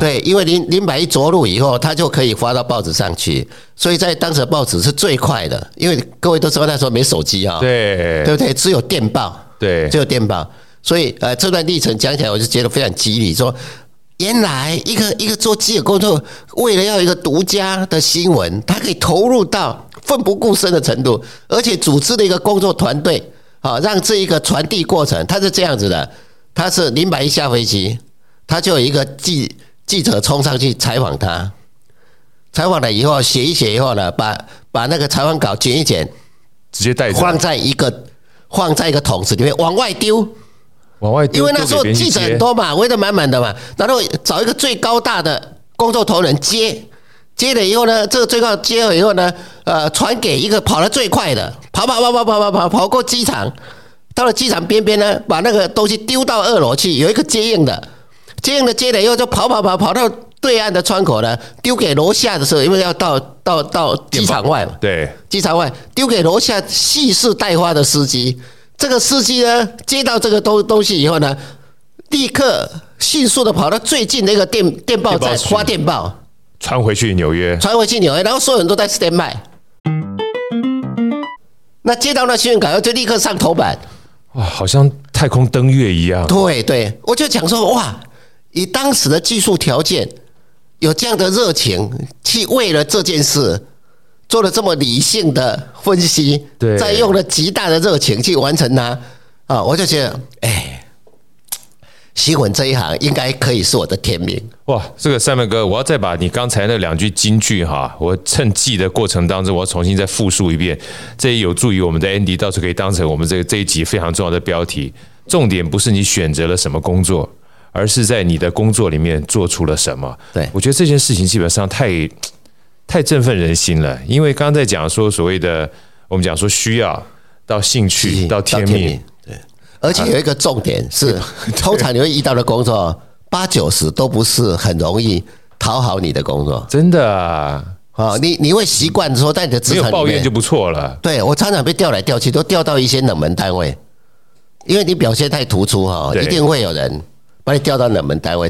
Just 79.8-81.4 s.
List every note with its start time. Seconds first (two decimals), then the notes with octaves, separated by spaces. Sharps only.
79.86 D#3
80.02 G2
80.19 A4
80.34 B4
80.52 A#3
80.63 C4
80.83 C2
80.97 A#3
81.11 D4
81.23 B5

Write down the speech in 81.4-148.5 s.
那接到那新闻稿后，就立刻上头版。哇，好像太空登月一样。对对，我就讲说哇，以当时的技术条件，有这样的热情，去为了这件事做了这么理性的分析，对，再用了极大的热情去完成它。啊，我就觉得，哎，新闻这一行应该可以是我的天命。哇，这个 Simon 哥，我要再把你刚才那两句金句哈，我趁记的过程当中，我要重新再复述一遍，这也有助于我们的 Andy 到时候可以当成我们这个这一集非常重要的标题。重点不是你选择了什么工作，而是在你的工作里面做出了什么。对，我觉得这件事情基本上太太振奋人心了，因为刚刚在讲说所谓的我们讲说需要到兴趣到天命。而且有一个重点是，通常你会遇到的工作，八九十都不是很容易讨好你的工作。真的啊，啊，你你会习惯说在你的职场里面抱怨就不错了。对，我常常被调来调去，都调到一些冷门单位，因为你表现太突出哈，一定会有人把你调到冷门单位。